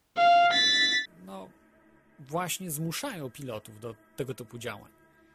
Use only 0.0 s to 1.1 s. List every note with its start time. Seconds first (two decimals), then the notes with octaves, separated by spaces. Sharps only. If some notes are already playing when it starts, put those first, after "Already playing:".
0.18 F5
0.52 A6 B6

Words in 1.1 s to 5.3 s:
no, właśnie zmuszają pilotów do tego typu działań.